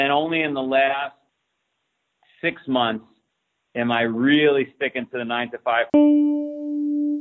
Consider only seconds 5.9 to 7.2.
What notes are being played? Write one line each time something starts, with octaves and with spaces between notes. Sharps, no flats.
D4